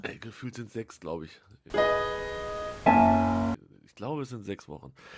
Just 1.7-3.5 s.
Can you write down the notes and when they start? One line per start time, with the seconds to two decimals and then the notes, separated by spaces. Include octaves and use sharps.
1.74 G#4 B4 D#5
2.86 F#1 A#3 C#4 E5 G#5 A5